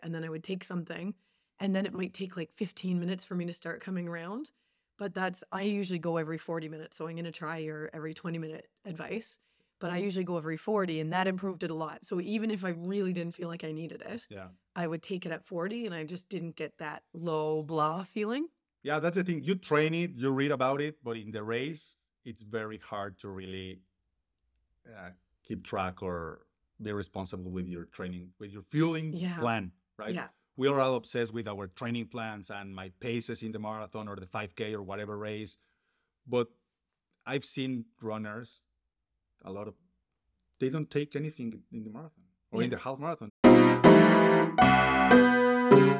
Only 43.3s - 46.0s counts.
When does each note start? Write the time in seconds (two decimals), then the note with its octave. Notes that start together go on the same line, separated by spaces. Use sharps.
43.44 B2 G3 C4 D#4 F4
43.84 E3 F3 G3 A3 D#4
44.58 C2 F#5
45.11 B3 G6
45.71 C#3 G3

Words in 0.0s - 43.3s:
And then I would take something. And then it might take like 15 minutes for me to start coming around. But that's, I usually go every 40 minutes. So I'm going to try your every 20 minute advice. But I usually go every 40 and that improved it a lot. So even if I really didn't feel like I needed it, Yeah. I would take it at 40 and I just didn't get that low blah feeling. Yeah, that's the thing. You train it, you read about it, but in the race, it's very hard to really uh, keep track or be responsible with your training, with your fueling Yeah. plan, right? Yeah. We are all obsessed with our training plans and my paces in the marathon or the 5K or whatever race. But I've seen runners, a lot of, they don't take anything in the marathon or in the half marathon.